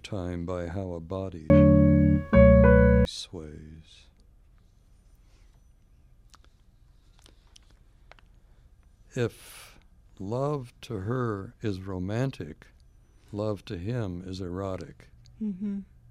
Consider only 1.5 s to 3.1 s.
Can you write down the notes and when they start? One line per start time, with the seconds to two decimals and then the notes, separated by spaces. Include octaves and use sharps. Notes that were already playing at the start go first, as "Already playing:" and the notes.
Already playing: E2 D3 F#3 A3 D4 C#5
2.33 C#2 B2 F#3 A3 C#5
2.64 B4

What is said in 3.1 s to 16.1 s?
sways. If love to her is romantic, love to him is erotic. Mm-hmm.